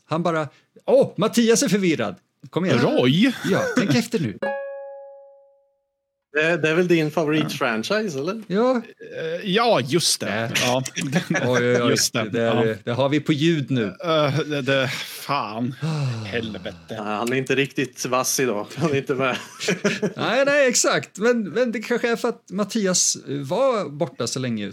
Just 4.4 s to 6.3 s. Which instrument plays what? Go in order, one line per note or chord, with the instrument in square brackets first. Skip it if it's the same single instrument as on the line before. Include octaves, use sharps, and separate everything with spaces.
[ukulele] C#5 G#5